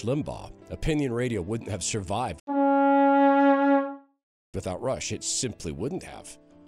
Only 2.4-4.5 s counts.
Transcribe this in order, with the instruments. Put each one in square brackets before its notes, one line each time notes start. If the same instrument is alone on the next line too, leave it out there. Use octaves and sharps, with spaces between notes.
[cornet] C#4